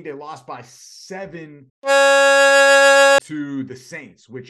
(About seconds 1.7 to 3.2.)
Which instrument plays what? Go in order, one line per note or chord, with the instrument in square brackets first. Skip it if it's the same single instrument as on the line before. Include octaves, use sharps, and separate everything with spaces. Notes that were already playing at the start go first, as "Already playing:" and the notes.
[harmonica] C#4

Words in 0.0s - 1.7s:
they lost by seven